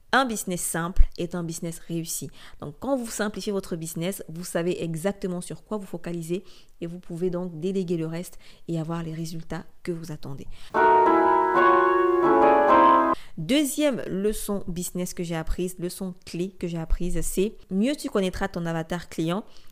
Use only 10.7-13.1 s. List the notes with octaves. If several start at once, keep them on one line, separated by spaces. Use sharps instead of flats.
A3 D#4 F#4 A#4
E4 G#5
F4 F#4 C#5 C#6
A3 C#4 E4
G#4 D5
C4 D#4 E4 C5